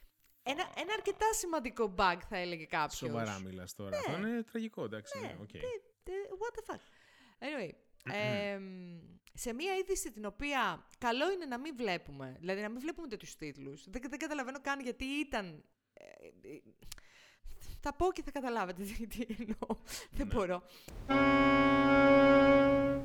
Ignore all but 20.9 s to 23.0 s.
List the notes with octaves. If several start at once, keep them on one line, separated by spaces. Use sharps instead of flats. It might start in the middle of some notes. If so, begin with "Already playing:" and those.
C3 C#4